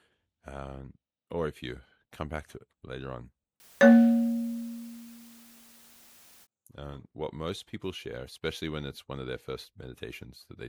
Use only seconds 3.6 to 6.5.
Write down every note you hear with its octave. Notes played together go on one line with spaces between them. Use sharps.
A#3 C#5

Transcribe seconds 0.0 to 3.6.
um, or if you come back to it later on,